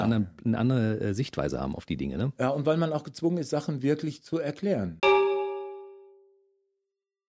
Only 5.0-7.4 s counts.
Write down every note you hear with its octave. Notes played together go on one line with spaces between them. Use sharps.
G4 C#5 G#5 A#5 D6 D7